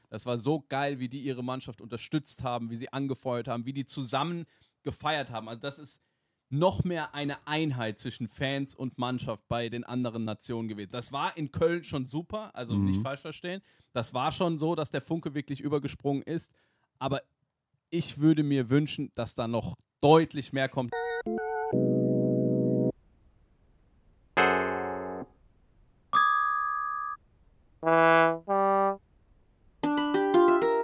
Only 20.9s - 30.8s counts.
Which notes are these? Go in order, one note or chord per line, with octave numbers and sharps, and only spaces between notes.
A#4 F#5 A#6
A3 F4
A4 F#5
C3 F#3 G#3 B3 D#4
F#2 G#4 A4 C5 F#5
D6 D#6 G#6
E3
G3
D4
B5
G4
F4
E5
A#4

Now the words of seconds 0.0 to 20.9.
Das war so geil, wie die ihre Mannschaft unterstützt haben, wie sie angefeuert haben, wie die zusammen gefeiert haben. Also das ist noch mehr eine Einheit zwischen Fans und Mannschaft bei den anderen Nationen gewesen. Das war in Köln schon super, also nicht falsch verstehen. Das war schon so, dass der Funke wirklich übergesprungen ist. Aber ich würde mir wünschen, dass da noch deutlich mehr kommt.